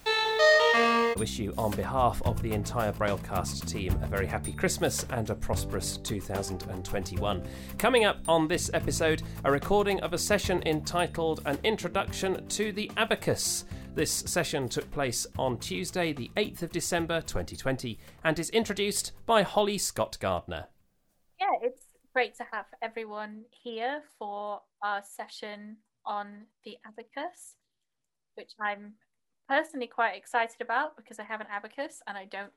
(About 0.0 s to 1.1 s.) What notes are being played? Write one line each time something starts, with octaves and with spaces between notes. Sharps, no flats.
A4
A4
D#5
A#4
A#3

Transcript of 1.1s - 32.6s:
wish you, on behalf of the entire Braillecast team, a very happy Christmas and a prosperous 2021. Coming up on this episode, a recording of a session entitled An Introduction to the Abacus. This session took place on Tuesday, the 8th of December 2020, and is introduced by Holly Scott Gardner. Yeah, it's great to have everyone here for our session on the abacus, which I'm personally quite excited about because I have an abacus and I don't